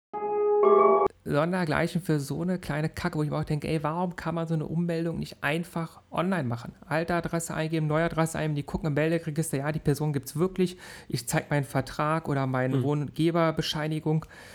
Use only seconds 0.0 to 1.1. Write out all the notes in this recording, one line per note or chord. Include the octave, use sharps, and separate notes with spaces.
G#4
A3 G4 B4 D6
A#3 G#4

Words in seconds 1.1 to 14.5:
sondergleichen für so eine kleine Kacke, wo ich mir auch denke, ey, warum kann man so eine Ummeldung nicht einfach online machen? Alte Adresse eingeben, neue Adresse eingeben, die gucken im Melderegister, ja, die Person gibt es wirklich. Ich zeige meinen Vertrag oder meine hm. Wohngeberbescheinigung,